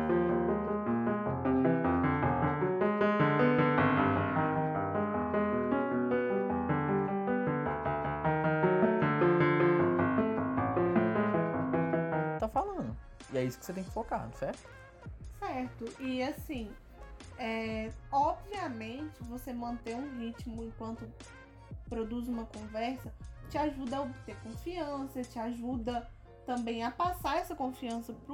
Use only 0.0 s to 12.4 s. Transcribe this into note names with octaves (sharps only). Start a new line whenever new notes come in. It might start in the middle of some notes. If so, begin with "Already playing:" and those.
Already playing: D#2
F3
D#2
G#3
G#3
A#2
G#3
F1
C3
E3
F2
D3
E1
D3
F#3
G#3
G#3
D3
B3
D3
G#1
G2
G#1
D#3
D#3
G2
G#3
E2
G#3
B2
C#4
B2
B3
G3
E2
D3
G3
G3
B3
D3
D2
D2
D2
D#3
D#3
F#3
A3
D3
F3
D3
F3
G#1
G#1
A3
G#1
A1
F3
A2
G#3
E3
G#1
E3
E3
D#3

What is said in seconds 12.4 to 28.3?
tá falando. E é isso que você tem que focar, certo? Certo. E assim, é, obviamente, você manter um ritmo enquanto produz uma conversa te ajuda a obter confiança, te ajuda também a passar essa confiança para